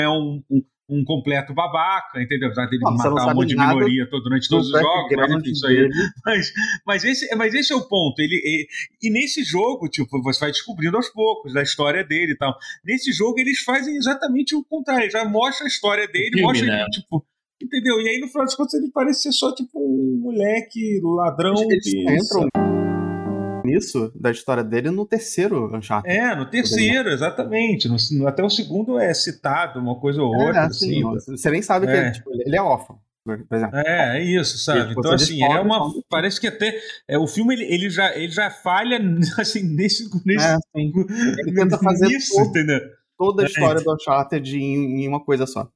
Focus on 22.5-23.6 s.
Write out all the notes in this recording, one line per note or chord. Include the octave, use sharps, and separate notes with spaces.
G2 F3 G#3 G4
G#2 G3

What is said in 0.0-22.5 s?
é um, um um completo babaca, entendeu? Apesar dele não, matar um monte de minoria todo, durante todos os jogos, mas enfim, isso aí. Mas, mas, esse, mas esse é o ponto. Ele, ele, e nesse jogo, tipo, você vai descobrindo aos poucos da história dele e tal. Nesse jogo, eles fazem exatamente o contrário. Já mostra a história dele, Filme, mostra né? ele, tipo. Entendeu? E aí, no final das contas, ele parece ser só tipo um moleque ladrão. Eles que, entram sabe?